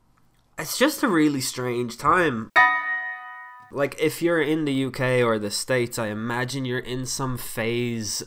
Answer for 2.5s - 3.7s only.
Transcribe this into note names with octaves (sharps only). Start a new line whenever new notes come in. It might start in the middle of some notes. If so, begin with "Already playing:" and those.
F#5 B5 D#6 A6 A#6 C#7